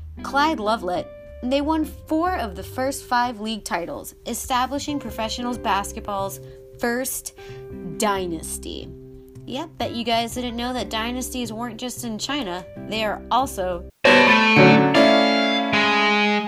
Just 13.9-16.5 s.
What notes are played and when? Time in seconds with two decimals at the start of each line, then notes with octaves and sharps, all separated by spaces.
14.05 G3 B3 C5 C#5 D#5 A5
14.27 A3 B5 A6
14.56 D3 F#3 C#4 C#7
14.95 A3 C#4 E4 D5 F5
15.73 G#3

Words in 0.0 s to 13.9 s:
Clyde Lovellette, they won four of the first five league titles, establishing professional basketball's first dynasty. Yep, bet you guys didn't know that dynasties weren't just in China, they are also